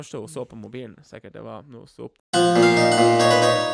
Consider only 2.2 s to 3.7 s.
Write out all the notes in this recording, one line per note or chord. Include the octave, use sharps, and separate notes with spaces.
F3 F#5
A#2
F5
D#4
F#5
A#2
D#4 C#5
B4
D#4 C#5